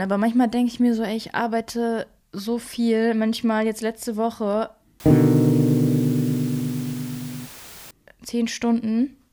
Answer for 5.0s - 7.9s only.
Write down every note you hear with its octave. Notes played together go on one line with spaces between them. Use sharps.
B2 D3 D#3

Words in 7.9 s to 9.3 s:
zehn Stunden